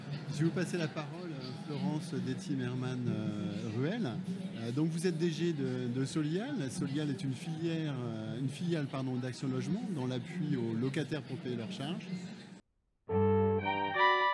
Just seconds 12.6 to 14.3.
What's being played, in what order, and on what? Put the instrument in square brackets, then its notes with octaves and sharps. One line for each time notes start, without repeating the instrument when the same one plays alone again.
[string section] G2 [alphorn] A4
[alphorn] G2 [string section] G5 A#5
[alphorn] F#4 [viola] D5 B5 [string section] A#6